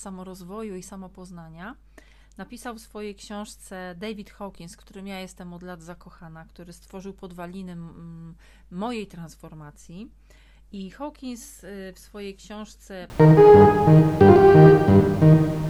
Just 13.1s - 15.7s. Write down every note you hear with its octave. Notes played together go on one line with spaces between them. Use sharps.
D#3 A#4
G#4
G2
D#3
G2 G4
F4
G4
D#3
G2
D#3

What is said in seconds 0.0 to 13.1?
samorozwoju i samopoznania napisał w swojej książce David Hawkins, którym ja jestem od lat zakochana, który stworzył podwaliny mojej transformacji. I Hawkins y, w swojej książce,